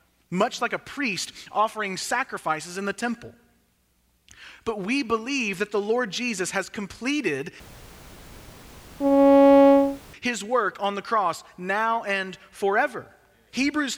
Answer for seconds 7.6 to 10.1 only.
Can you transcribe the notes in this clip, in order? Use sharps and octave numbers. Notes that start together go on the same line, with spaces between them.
C#4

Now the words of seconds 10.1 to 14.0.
his work on the cross now and forever. Hebrews